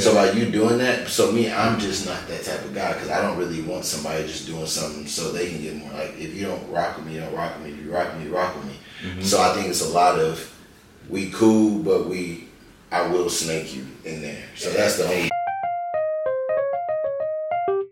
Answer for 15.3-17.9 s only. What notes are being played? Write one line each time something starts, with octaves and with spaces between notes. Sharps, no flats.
F5
G5
F5
D#5
C5
D#5
C#5
F5
D#5
C#5
D#5
F5
G4